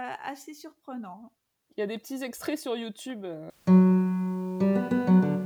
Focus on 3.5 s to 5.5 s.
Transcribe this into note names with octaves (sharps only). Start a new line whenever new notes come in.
F#3
G3
B3
B3
F#3
D3